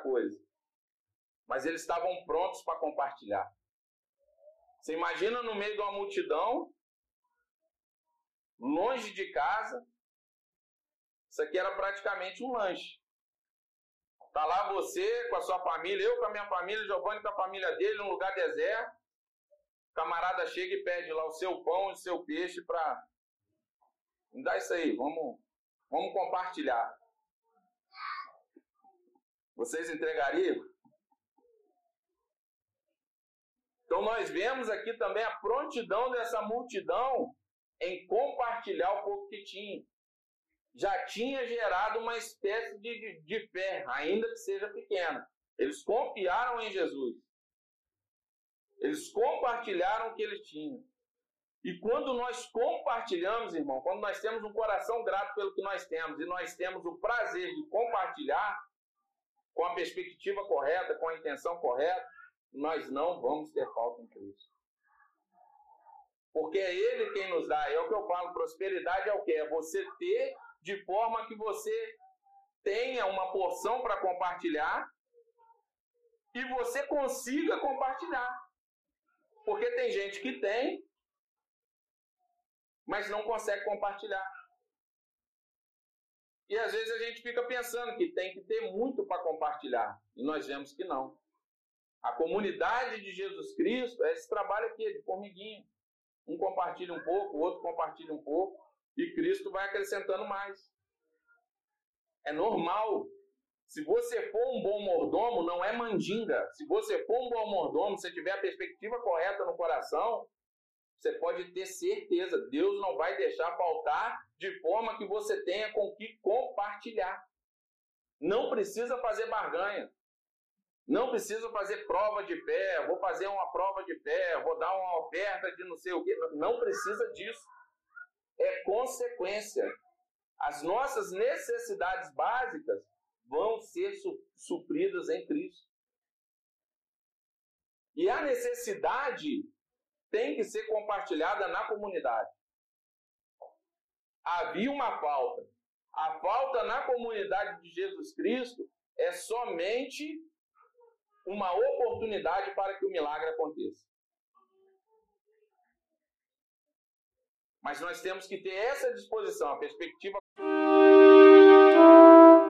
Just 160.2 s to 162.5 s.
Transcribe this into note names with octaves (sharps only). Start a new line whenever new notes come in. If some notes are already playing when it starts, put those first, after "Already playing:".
D#4 G4
E4